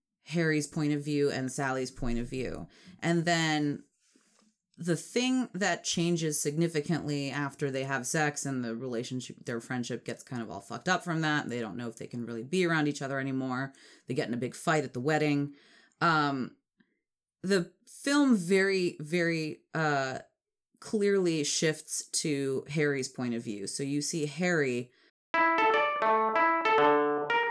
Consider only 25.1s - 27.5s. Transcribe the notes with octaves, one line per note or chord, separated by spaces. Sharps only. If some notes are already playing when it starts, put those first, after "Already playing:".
E4
A4
D5
A3
E4
A4
D3
A#4